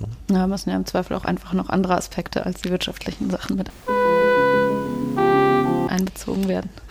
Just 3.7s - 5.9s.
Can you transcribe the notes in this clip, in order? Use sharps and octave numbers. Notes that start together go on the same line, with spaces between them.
G#3 B4
F3
G#3
C#3
G#3
G#3
E2
C#3
F3 G4
C#3
E2
F3